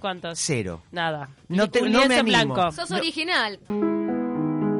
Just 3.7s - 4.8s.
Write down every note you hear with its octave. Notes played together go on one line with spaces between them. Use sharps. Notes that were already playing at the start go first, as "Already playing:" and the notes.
Already playing: G#3
E4
B3
D#3
G#3